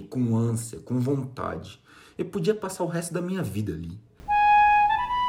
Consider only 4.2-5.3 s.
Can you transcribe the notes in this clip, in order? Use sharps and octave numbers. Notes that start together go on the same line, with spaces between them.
G#5
A5
B5
B5